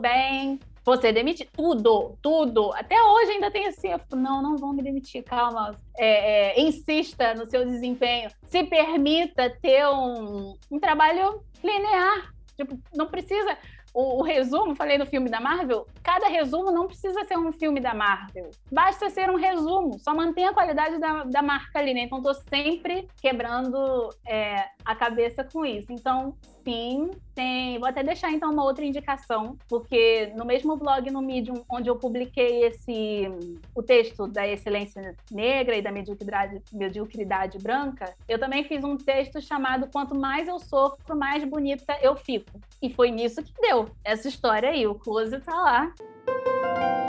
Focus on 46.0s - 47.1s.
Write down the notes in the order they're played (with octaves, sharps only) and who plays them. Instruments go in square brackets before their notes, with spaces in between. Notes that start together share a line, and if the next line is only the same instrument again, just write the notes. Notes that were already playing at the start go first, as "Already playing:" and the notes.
Already playing: [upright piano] A4
C5
C5
F5
F5
G5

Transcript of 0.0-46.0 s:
bem, você demitir tudo, tudo. Até hoje ainda tem assim, eu fico, não, não vão me demitir, calma. É, é, insista no seu desempenho. Se permita ter um, um trabalho linear. Tipo, não precisa o, o, resumo, falei no filme da Marvel, cada resumo não precisa ser um filme da Marvel. Basta ser um resumo, só mantenha a qualidade da, da marca ali, né? Então, tô sempre quebrando é, a cabeça com isso. Então, sim, tem. Vou até deixar então uma outra indicação, porque no mesmo blog no Medium, onde eu publiquei esse o texto da excelência negra e da mediocridade, mediocridade branca, eu também fiz um texto chamado Quanto mais eu sofro, mais bonita eu fico. E foi nisso que deu essa história aí. O close tá lá.